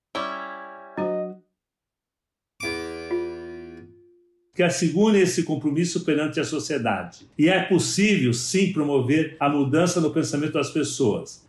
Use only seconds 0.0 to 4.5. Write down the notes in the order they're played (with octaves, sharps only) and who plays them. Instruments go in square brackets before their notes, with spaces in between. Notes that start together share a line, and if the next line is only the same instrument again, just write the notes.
[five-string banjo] G3 C#4 E4 [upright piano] G7
[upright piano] F#3 [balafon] D4 F#4 C5 [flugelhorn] D#5
[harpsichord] E2 D6
[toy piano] F4